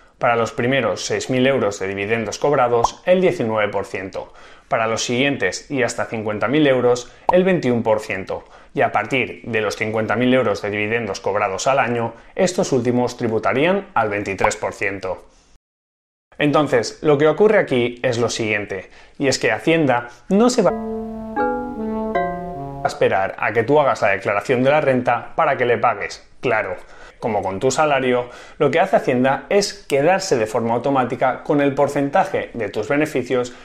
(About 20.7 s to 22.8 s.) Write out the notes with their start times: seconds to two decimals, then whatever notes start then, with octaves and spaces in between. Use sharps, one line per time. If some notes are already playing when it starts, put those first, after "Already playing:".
Already playing: A3 A4 D5 F5 B5
21.36 B3 D4 G#4 B4
21.75 A3
22.15 F3 F#4 C#5 F5
22.54 C#3